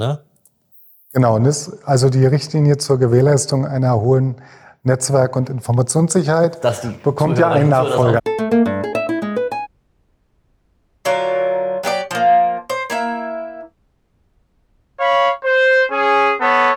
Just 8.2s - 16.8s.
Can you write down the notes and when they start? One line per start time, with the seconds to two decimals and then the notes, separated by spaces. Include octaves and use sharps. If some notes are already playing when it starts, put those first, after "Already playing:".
8.26 A4
8.38 A3
8.51 A#3
8.66 G2
8.84 G#4
8.95 E5
9.09 E4
9.22 G#3
9.36 B4
9.51 G#5
11.05 D3 F#3 F4 A#4
11.83 F#3 G4 A4 D5
12.11 F3 A#3
12.70 C5
12.90 A#3 E4 E5
15.00 C#5 F5 B5
15.44 C5
15.91 C#4 G#4
16.41 B3 A4 C#5